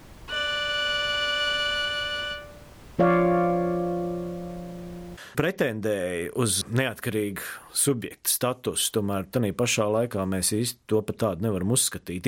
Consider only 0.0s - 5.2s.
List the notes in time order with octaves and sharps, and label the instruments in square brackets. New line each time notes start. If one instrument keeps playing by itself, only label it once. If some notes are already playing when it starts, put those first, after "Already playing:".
[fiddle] D5 F#6
[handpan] F3 F4 C#5 D5 F5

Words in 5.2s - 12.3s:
pretendēja uz neatkarīgu subjektu statusu, tomēr tajā pašā laikā mēs īsti to pat tādu nevaram uzskatīt.